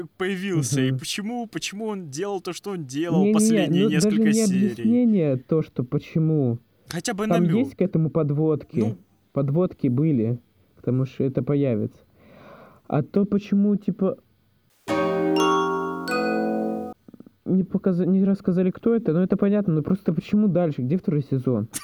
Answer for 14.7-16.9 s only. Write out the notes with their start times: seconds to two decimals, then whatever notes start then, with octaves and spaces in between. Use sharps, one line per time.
14.88 F2 D#4 G4 C#5
15.36 A4 A#5 C#6 E6 F6
16.08 A2 B4 F#5 D#6 F#6 D#7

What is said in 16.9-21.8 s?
не, показали, не рассказали, кто это, ну это понятно, но просто почему дальше? Где второй сезон?